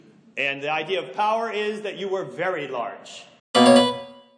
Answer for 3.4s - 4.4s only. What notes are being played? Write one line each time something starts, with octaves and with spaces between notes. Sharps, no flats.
B2 A#3 B4
C#5
B4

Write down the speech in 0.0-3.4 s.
And the idea of power is that you were very large